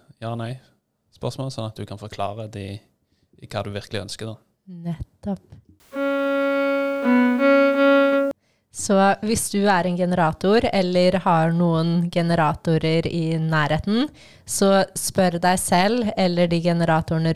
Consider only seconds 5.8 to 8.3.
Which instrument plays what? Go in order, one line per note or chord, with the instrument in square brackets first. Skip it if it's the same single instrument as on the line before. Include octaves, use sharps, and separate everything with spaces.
[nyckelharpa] C#4
B3
C#4
C#4